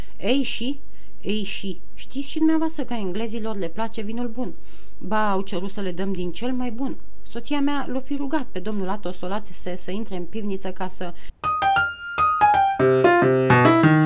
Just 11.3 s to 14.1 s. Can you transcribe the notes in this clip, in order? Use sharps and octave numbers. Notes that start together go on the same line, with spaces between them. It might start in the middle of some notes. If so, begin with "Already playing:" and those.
D#6
G5
F6
D#6
G#5
G5
C3
F4
C3
B2
E4
D#3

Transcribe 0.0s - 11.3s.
Ei și... Ei și... Știți și dumneavoastră că englezilor le place vinul bun. Ba, au cerut să le dăm din cel mai bun. Soția mea l-a fi rugat pe domnul Atos să, să intre în pivniță ca să